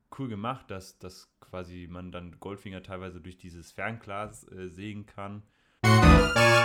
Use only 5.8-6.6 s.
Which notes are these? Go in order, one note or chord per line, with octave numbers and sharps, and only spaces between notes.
A2 F#4 C6 C#7
G#1 D2 E3 D4 B4 D#6
F6
A#2 D5 G#5 C#6 F6 E7